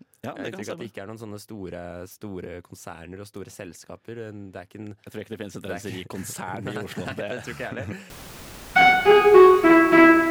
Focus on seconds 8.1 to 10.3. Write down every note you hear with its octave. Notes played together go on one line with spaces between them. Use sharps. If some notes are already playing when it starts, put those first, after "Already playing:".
F#5
G#4
F#4
E4
E4